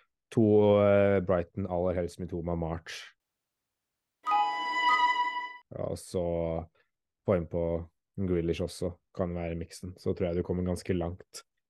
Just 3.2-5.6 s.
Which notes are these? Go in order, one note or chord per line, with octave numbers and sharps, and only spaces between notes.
G#5 B5 D#6
D#6